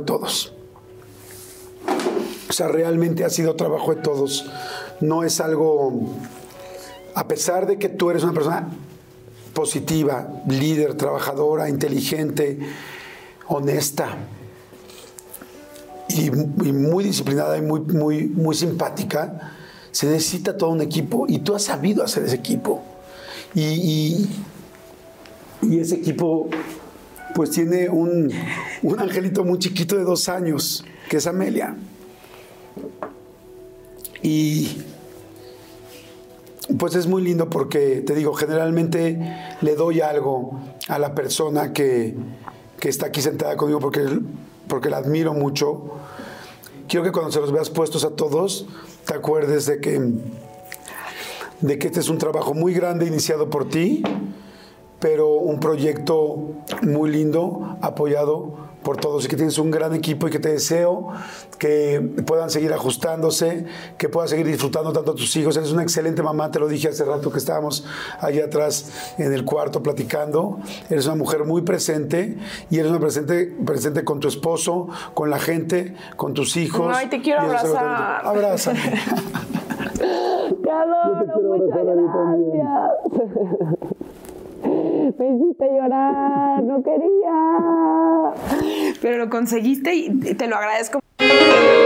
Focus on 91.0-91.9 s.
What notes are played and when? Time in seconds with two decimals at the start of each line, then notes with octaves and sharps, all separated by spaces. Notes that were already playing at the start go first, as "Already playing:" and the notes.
91.20 C4 G#4
91.30 C#4
91.40 D#4
91.50 A#3 C5
91.61 C#5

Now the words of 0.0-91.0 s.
de todos. O sea, realmente ha sido trabajo de todos. No es algo, a pesar de que tú eres una persona positiva, líder, trabajadora, inteligente, honesta y, muy disciplinada y muy, muy, muy simpática, se necesita todo un equipo y tú has sabido hacer ese equipo. Y, y ese equipo pues tiene un, un angelito muy chiquito de dos años, que es Amelia. Y pues es muy lindo porque, te digo, generalmente le doy algo a la persona que, que está aquí sentada conmigo porque, porque la admiro mucho. Quiero que cuando se los veas puestos a todos, te acuerdes de que, de que este es un trabajo muy grande iniciado por ti, pero un proyecto muy lindo, apoyado por todos y que tienes un gran equipo y que te deseo que puedan seguir ajustándose, que puedas seguir disfrutando tanto a tus hijos. Eres una excelente mamá, te lo dije hace rato que estábamos allá atrás en el cuarto platicando. Eres una mujer muy presente y eres una presente, presente con tu esposo, con la gente, con tus hijos. Ay, te quiero abrazar. Abrázame. Te adoro, muchas gracias. Me hiciste llorar, no quería. Pero lo conseguiste y te lo agradezco